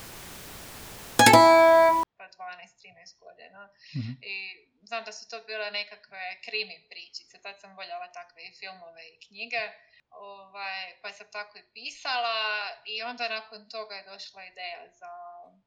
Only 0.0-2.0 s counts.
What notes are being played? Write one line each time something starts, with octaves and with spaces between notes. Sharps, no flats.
G#5
A4
E4